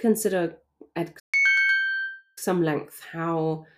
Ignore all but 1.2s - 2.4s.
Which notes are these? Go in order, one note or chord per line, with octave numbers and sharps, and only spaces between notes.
C#7
G6
G6
G6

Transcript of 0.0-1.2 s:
consider at